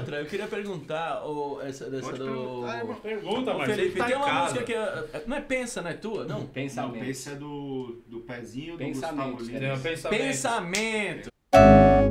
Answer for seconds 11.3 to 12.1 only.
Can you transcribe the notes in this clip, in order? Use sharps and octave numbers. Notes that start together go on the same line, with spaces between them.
G#1 C#4 D5 E5 F#5